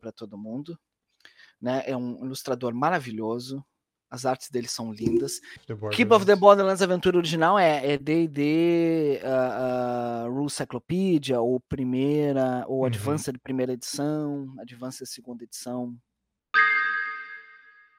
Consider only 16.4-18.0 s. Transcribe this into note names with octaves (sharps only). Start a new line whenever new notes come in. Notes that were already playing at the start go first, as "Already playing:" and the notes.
D#6 G6 G#6 A#6 C7